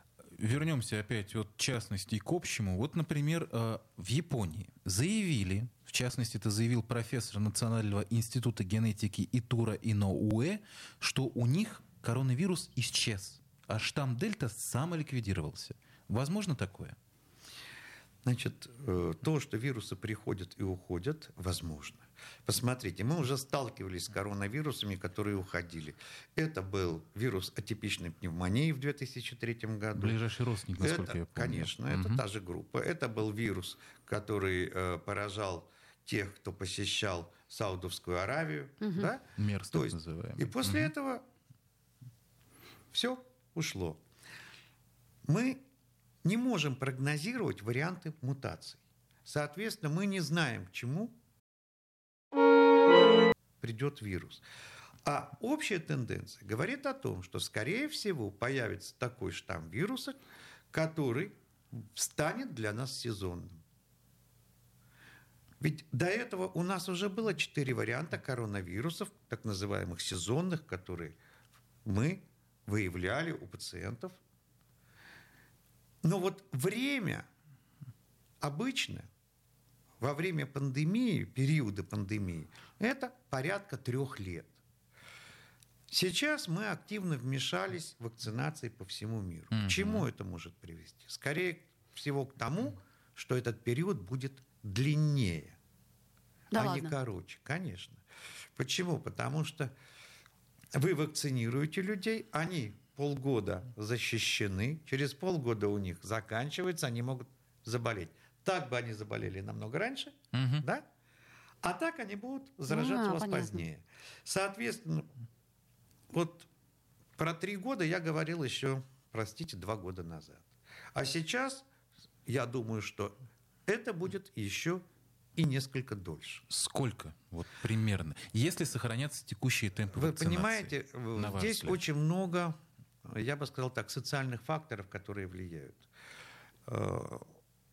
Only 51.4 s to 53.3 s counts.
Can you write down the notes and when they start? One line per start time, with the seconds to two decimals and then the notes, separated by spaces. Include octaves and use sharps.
52.34 C#4 A#4
52.88 F3 A3 B5